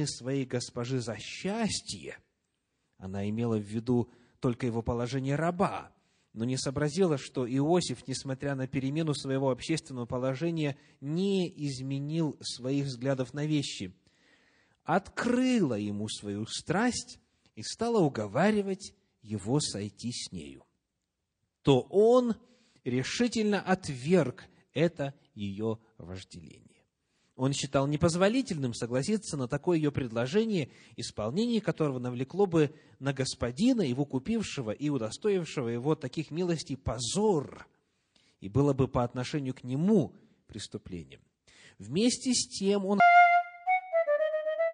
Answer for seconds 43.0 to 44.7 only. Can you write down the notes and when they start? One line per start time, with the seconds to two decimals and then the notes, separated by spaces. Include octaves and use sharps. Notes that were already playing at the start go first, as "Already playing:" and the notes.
Already playing: F5
43.67 F#5
43.93 E5
44.07 D5
44.19 D#5
44.32 D#5
44.45 D#5
44.58 E5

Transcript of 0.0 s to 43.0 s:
своей госпожи за счастье, она имела в виду только его положение раба, но не сообразила, что Иосиф, несмотря на перемену своего общественного положения, не изменил своих взглядов на вещи, открыла ему свою страсть и стала уговаривать его сойти с нею, то он решительно отверг это ее вожделение. Он считал непозволительным согласиться на такое ее предложение, исполнение которого навлекло бы на господина, его купившего и удостоившего его таких милостей позор, и было бы по отношению к нему преступлением. Вместе с тем он